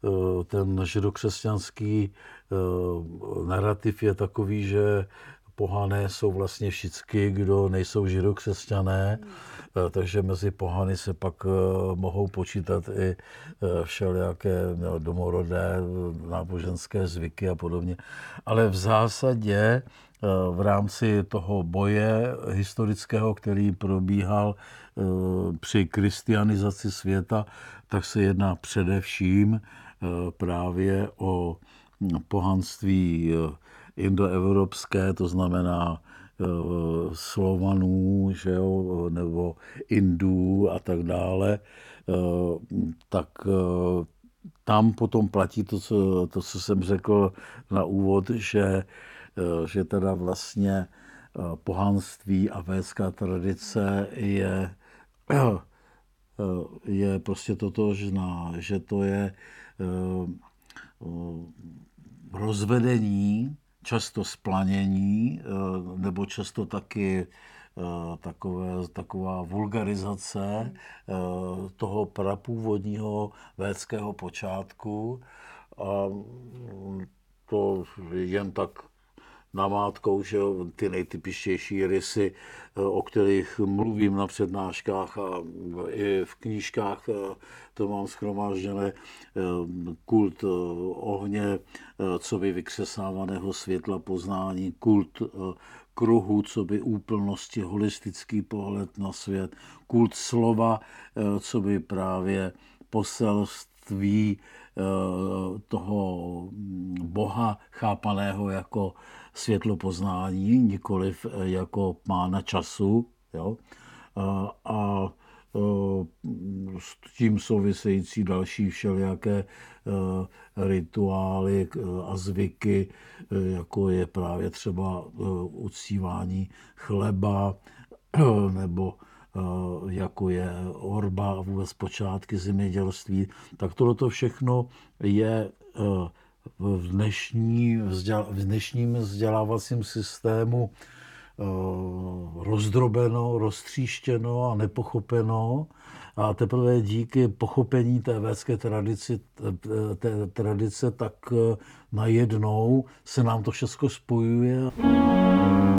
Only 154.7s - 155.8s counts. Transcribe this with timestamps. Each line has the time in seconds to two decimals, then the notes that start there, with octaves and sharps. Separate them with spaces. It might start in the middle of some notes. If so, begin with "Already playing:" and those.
154.80 E2 A#3 C#4
155.09 F#2
155.37 G2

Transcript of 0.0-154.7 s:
ten židokřesťanský narrativ je takový, že pohané jsou vlastně všichni, kdo nejsou židokřesťané, takže mezi pohany se pak mohou počítat i všelijaké domorodé náboženské zvyky a podobně. Ale v zásadě Eh, v rámci toho boje historického, který probíhal eh, při kristianizaci světa, tak se jedná především eh, právě o pohanství indoevropské, to znamená Slovanů, že jo, nebo Indů a tak dále, tak tam potom platí to, co, to, co jsem řekl na úvod, že Eh, že teda vlastně eh, pohanství a védská tradice je, eh, je prostě totožná, že to je rozvedení, často splanění, nebo často taky takové, taková vulgarizace toho prapůvodního védského počátku. A mm, to jen tak namátkou, že ty nejtypičtější rysy, eh, o kterých mluvím na přednáškách a i v knížkách eh, to mám schromážděné, eh, kult ohně, co by vykřesávaného světla poznání, kult kruhu, co by úplnosti, holistický pohled na svět, kult slova, co by právě poselství toho Boha chápaného jako světlo poznání, nikoliv eh, jako pána času. Jo? A, a eh, s tím související další všelijaké eh, rituály a zvyky, jako je právě třeba uctívání chleba nebo jako je orba a vůbec počátky zemědělství, tak tohle všechno je v, dnešní, v dnešním vzdělávacím systému rozdrobeno, roztříštěno a nepochopeno. A teprve díky pochopení té védské tradici, té tradice, tak eh, najednou se nám to všechno spojuje